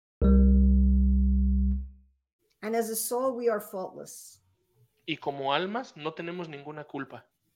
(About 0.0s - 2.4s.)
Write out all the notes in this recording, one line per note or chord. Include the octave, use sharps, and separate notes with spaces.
C2 G3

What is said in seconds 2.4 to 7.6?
And as a soul, we are faultless. Y como almas no tenemos ninguna culpa.